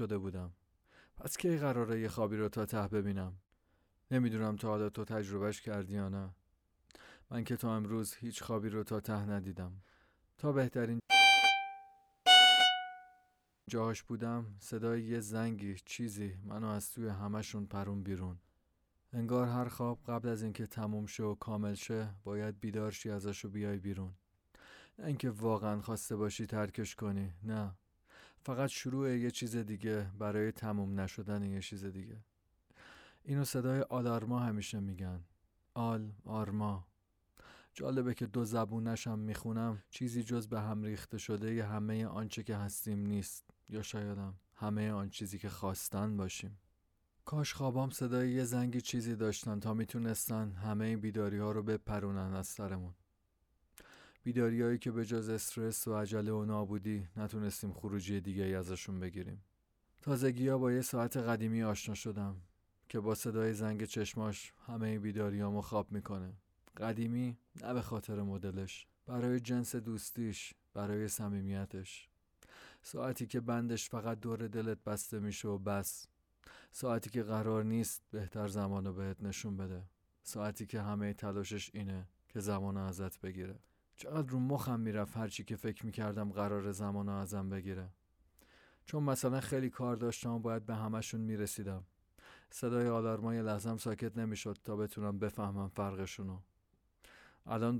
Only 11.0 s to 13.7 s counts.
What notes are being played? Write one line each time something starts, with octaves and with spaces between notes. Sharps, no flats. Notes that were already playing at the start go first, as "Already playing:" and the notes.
G5
F#5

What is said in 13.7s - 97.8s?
جاهاش بودم صدای یه زنگی چیزی منو از توی همشون پرون بیرون. انگار هر خواب قبل از اینکه تموم شه و کامل شه باید بیدارشی ازشو بیای بیرون. نه اینکه واقعا خواسته باشی ترکش کنی نه. فقط شروع یه چیز دیگه برای تموم نشدن یه چیز دیگه. اینو صدای آلارما همیشه میگن. آل آرما. جالبه که دو زبونشم می‌خونم. چیزی جز به هم ریخته شده یه همه آنچه که هستیم نیست. یا شایدم همه آن چیزی که خواستن باشیم. کاش خوابام صدای یه زنگی چیزی داشتن تا می‌تونستن همه بیداری ها رو بپرونن از سرمون. بیداریایی که به جز استرس و عجله و نابودی نتونستیم خروجی دیگه ازشون بگیریم. تازگی ها با یه ساعت قدیمی آشنا شدم که با صدای زنگ چشماش همه بیداریامو خواب می‌کنه. قدیمی نه به خاطر مدلش برای جنس دوستیش برای صمیمیتش. ساعتی که بندش فقط دور دلت بسته میشه و بس. ساعتی که قرار نیست بهتر زمانو بهت نشون بده. ساعتی که همه تلاشش اینه که زمانو ازت بگیره. چقدر رو مخم می‌رفت هرچی که فکر می‌کردم قرار زمانو ازم بگیره. چون مثلا خیلی کار داشتم و باید به همشون می‌رسیدم. صدای آلارمای لحظم ساکت نمی‌شد تا بتونم بفهمم فرقشونو الان